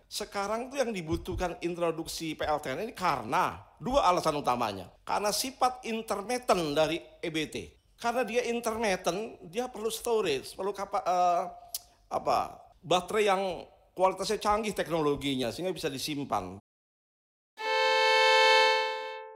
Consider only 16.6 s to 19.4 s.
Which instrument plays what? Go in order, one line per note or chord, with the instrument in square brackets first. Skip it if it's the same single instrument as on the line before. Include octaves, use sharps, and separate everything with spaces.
[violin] A4 C5